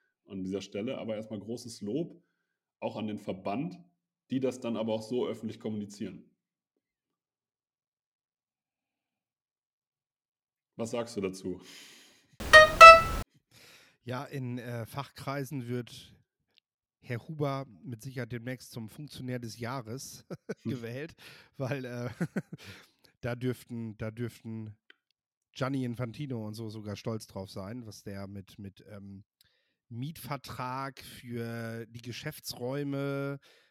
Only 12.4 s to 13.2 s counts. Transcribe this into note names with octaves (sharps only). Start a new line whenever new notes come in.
D#5
E5